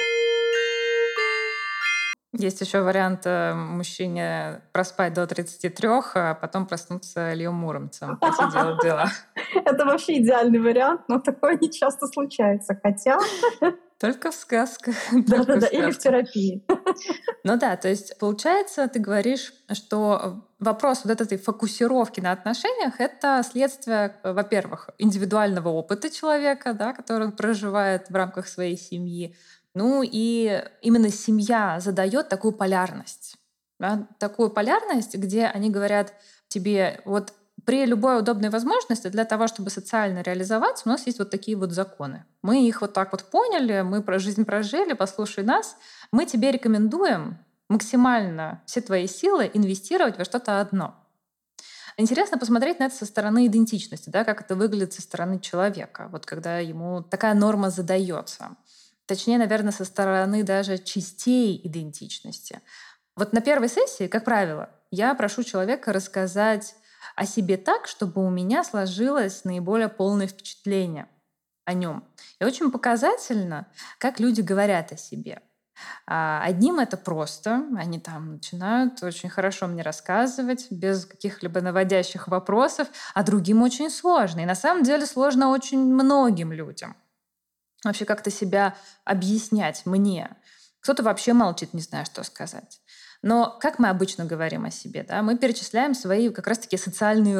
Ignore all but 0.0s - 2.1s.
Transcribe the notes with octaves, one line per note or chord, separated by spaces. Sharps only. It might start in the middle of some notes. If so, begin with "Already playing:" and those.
Already playing: A#4 F6 A6 C7 D#7 G7
G6 A#6 F7
A4 D6 A6 C7 F7
F6 A6 C7 D#7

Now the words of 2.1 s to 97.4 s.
Есть еще вариант э, мужчине проспать до 33, а потом проснуться Ильем Муромцем. Делать дела. Это вообще идеальный вариант, но такое не часто случается. Хотя... Только в сказках. Да-да-да, или в терапии. Ну да, то есть получается, ты говоришь, что вопрос вот этой фокусировки на отношениях— это следствие, во-первых, индивидуального опыта человека, да, который он проживает в рамках своей семьи, ну и именно семья задает такую полярность. Да? Такую полярность, где они говорят тебе, вот при любой удобной возможности для того, чтобы социально реализоваться, у нас есть вот такие вот законы. Мы их вот так вот поняли, мы про жизнь прожили, послушай нас. Мы тебе рекомендуем максимально все твои силы инвестировать во что-то одно. Интересно посмотреть на это со стороны идентичности, да, как это выглядит со стороны человека, вот когда ему такая норма задается. Точнее, наверное, со стороны даже частей идентичности. Вот на первой сессии, как правило, я прошу человека рассказать о себе так, чтобы у меня сложилось наиболее полное впечатление о нем. И очень показательно, как люди говорят о себе. А, одним это просто, они там начинают очень хорошо мне рассказывать, без каких-либо наводящих вопросов, а другим очень сложно. И на самом деле сложно очень многим людям– вообще как-то себя объяснять мне. Кто-то вообще молчит, не зная, что сказать. Но как мы обычно говорим о себе, да, мы перечисляем свои как раз-таки социальные